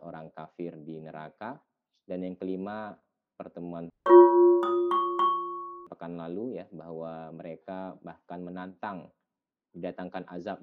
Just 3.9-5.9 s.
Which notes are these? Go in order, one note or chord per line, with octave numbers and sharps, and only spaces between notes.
F4 A#4 C#5 C#6
D#6
C#6
C#6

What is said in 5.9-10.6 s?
pekan lalu ya bahwa mereka bahkan menantang didatangkan azab